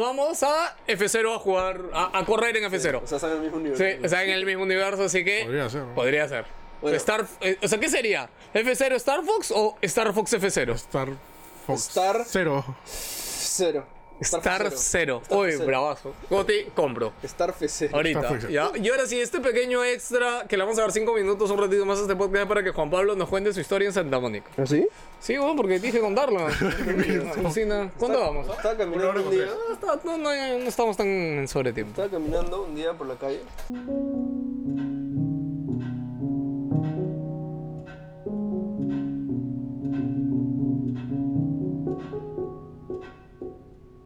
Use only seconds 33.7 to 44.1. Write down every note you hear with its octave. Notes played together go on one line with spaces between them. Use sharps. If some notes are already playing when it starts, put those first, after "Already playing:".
Already playing: B3
C#4
B3
C#3
C#3
D#3
B2
C#3
D#3
F#3
G#3
F#3
C#3
B2
C#3
B2
C#3
B2
C#3
B2
C#3
B2
C#3
D#3
F#3
F#4
G#4
F#4
F#4
F#4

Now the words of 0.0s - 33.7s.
vamos a F0 a jugar, a, a correr en F0. O sea, están en el mismo universo. Sí, o sea, en el mismo universo, así que Podría ser, ¿no? podría ser. Bueno. Star, eh, o sea, ¿qué sería? ¿F0 Star Fox o Star Fox F0? Star Fox. Star- Cero. Cero. Star 0. Star Uy, cero. bravazo. Goti, compro. Star F0. Ahorita. ¿ya? Y ahora sí, este pequeño extra que le vamos a dar 5 minutos, un ratito más a este podcast para que Juan Pablo nos cuente su historia en Santa Mónica. ¿Ah, sí? Sí, bueno, porque dije contarla. Alucina. ¿Cuándo vamos? ah? Estaba caminando un día. tres. No, no, no, no estamos tan en sobretiempo. Estaba caminando un día por la calle.